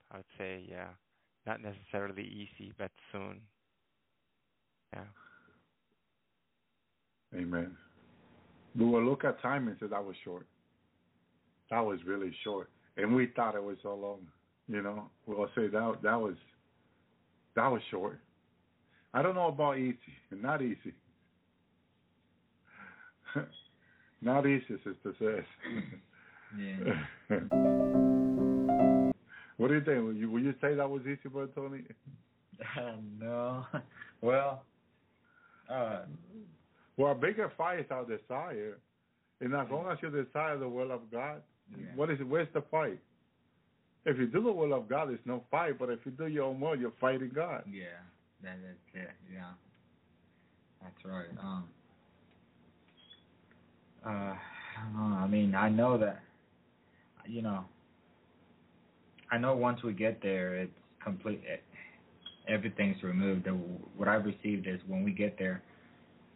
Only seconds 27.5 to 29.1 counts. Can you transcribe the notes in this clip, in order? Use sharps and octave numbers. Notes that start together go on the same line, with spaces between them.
C3 G3 C4 E5
D5
D5
C3 G3 C4 E5
C3 G3 C4
F5
C3 G3 C4 E5